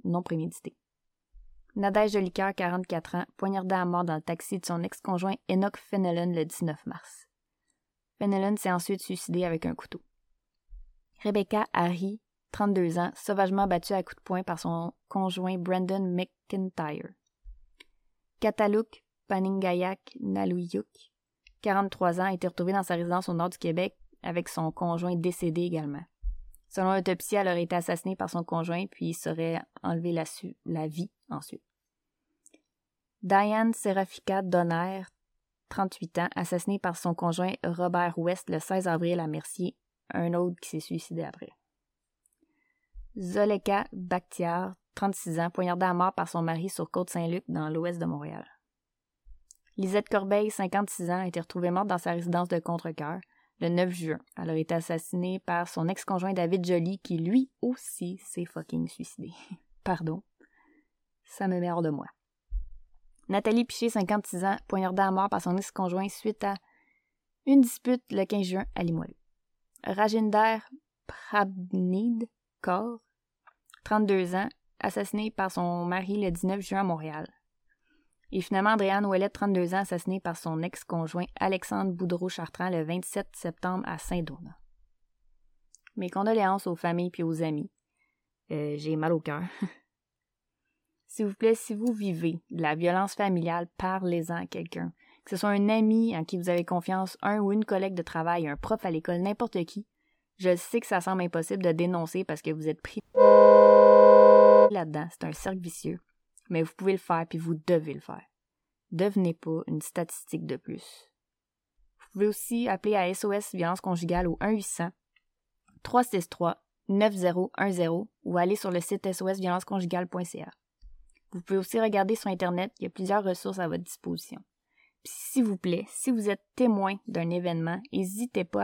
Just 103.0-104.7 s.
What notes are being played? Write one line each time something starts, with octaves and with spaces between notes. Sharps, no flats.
G#3 B4 C5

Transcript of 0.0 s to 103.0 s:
non prémédité. Nadège Jolicoeur, 44 ans, poignardée à mort dans le taxi de son ex-conjoint Enoch Fenelon le 19 mars. Fenelon s'est ensuite suicidé avec un couteau. Rebecca Harry, 32 ans, sauvagement battue à coups de poing par son conjoint Brandon McIntyre. Kataluk Paningayak Naluyuk, 43 ans, a été retrouvée dans sa résidence au nord du Québec avec son conjoint décédé également. Selon l'autopsie, elle aurait été assassinée par son conjoint puis il serait enlevé la, la vie ensuite. Diane Serafika Donner, 38 ans, assassinée par son conjoint Robert West le 16 avril à Mercier, un autre qui s'est suicidé après. Zoleka Bakhtiar, 36 ans, poignardée à mort par son mari sur Côte-Saint-Luc dans l'ouest de Montréal. Lisette Corbeil, 56 ans, a été retrouvée morte dans sa résidence de Contrecoeur le 9 juin. Elle a été assassinée par son ex-conjoint David Joly, qui lui aussi s'est fucking suicidé. Pardon. Ça me met hors de moi. Nathalie Piché, 56 ans, poignardée à mort par son ex-conjoint suite à une dispute le 15 juin à Limoilou. Rajinder Prabnid Kaur, 32 ans, assassiné par son mari le 19 juin à Montréal. Et finalement, Andréane Ouellette, 32 ans, assassinée par son ex-conjoint Alexandre Boudreau-Chartrand le 27 septembre à Saint-Donat. Mes condoléances aux familles puis aux amis. Euh, j'ai mal au cœur. S'il vous plaît, si vous vivez de la violence familiale, parlez-en à quelqu'un. Que ce soit un ami en qui vous avez confiance, un ou une collègue de travail, un prof à l'école, n'importe qui. Je sais que ça semble impossible de dénoncer parce que vous êtes pris